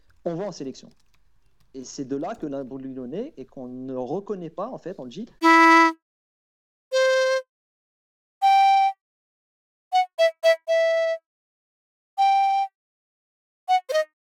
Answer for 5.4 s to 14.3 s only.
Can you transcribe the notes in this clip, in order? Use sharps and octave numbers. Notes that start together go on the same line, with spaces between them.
E4
C5
G5
F#5
E5
E5
E5
G5
F#5
C5
D#5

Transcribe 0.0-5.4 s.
on va en sélection. Et c'est de là que naît et qu'on ne reconnaît pas, en fait, on dit,